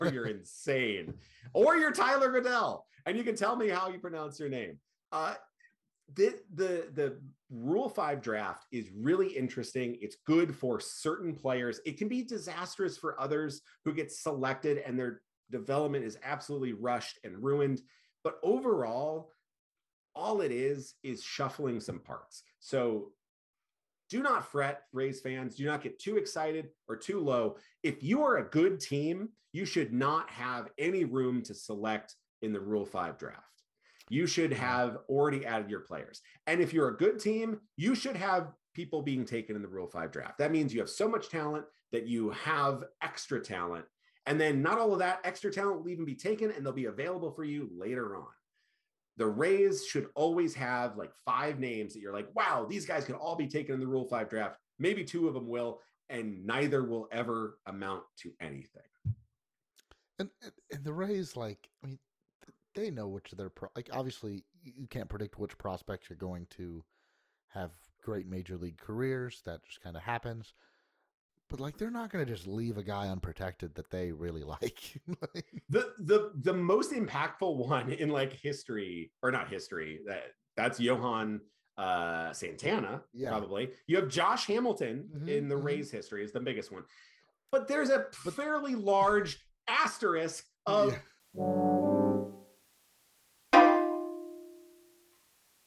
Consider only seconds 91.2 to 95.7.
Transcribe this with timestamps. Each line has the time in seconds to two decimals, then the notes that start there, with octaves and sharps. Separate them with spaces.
91.35 G2 D3 F#3
91.80 G#2 G3 C4 D4
93.53 D#4 F4 G4 B5